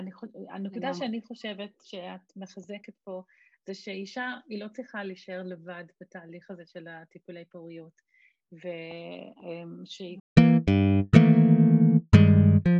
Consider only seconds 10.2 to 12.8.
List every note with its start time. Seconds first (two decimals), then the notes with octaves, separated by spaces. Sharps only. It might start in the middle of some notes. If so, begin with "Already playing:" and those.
10.37 E3 A#3
10.68 G2
11.13 D#3 E3 A3 A#3
12.13 G2 D#3 G3 G#3
12.66 F3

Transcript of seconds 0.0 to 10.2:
אני, הנקודה שאני חושבת שאת מחזקת פה, זה שאישה, היא לא צריכה להישאר לבד בתהליך הזה של הטיפולי פוריות, ושהיא